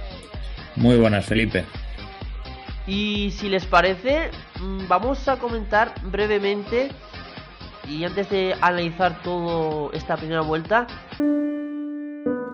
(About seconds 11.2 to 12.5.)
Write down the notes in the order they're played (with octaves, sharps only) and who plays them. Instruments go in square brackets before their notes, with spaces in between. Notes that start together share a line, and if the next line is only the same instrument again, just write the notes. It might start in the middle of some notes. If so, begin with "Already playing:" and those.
Already playing: [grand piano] D4
B3